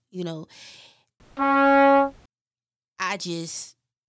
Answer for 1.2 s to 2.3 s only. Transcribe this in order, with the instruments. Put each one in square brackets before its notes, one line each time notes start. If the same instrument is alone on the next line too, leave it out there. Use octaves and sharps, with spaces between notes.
[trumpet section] C#4